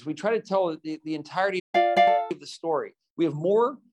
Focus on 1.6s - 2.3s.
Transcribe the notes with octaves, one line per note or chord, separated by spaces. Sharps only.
F4 D5 F5
D5 F5
A4